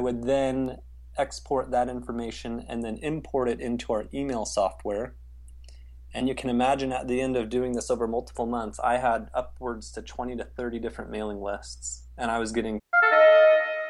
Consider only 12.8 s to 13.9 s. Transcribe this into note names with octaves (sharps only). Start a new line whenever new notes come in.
F5
A4
D#5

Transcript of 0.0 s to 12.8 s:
would then export that information and then import it into our email software. And you can imagine at the end of doing this over multiple months, I had upwards to 20 to 30 different mailing lists. And I was getting